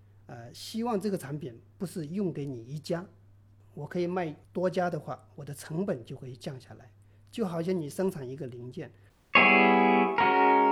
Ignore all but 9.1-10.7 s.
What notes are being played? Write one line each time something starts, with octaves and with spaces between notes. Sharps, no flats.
G3 B3 E4 G#4 C#5
G#3 C#4 F#4 A#4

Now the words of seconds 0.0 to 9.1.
呃，希望这个产品不是用给你一家，我可以卖多家的话，我的成本就会降下来。就好像你生产一个零件，